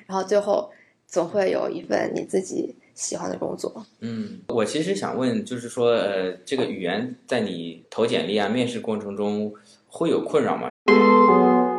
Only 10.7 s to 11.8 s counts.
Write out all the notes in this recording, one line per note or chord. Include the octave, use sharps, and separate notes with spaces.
G#3 B3 A4 C6
F#3 B3 G#4